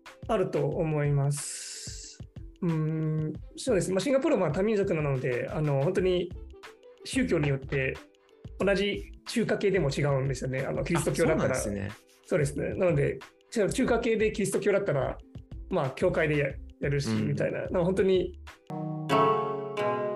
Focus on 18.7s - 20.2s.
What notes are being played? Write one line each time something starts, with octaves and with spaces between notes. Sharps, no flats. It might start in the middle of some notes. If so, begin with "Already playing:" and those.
Already playing: D#3 F#3
C#3 F#3 A3
B2 G#3